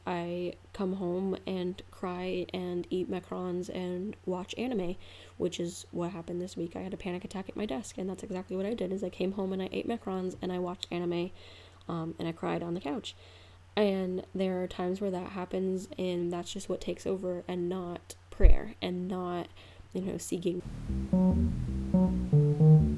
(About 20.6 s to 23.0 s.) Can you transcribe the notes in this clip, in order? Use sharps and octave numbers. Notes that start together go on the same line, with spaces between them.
D#1
C2
F#3
D#2
E1
C2
F#3
B1
D3
D#3
D2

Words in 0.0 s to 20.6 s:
I come home and cry and eat macarons and watch anime, which is what happened this week. I had a panic attack at my desk, and that's exactly what I did. Is I came home and I ate macarons and I watched anime, um, and I cried on the couch. And there are times where that happens, and that's just what takes over, and not prayer, and not, you know, seeking